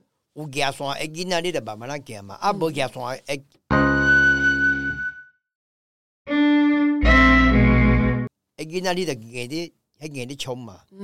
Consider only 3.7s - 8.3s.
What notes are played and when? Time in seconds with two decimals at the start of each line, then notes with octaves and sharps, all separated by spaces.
3.71 C#2 C5 D#5 F#6
6.28 D4
7.03 A#1 C4 E5
7.52 B2 G#3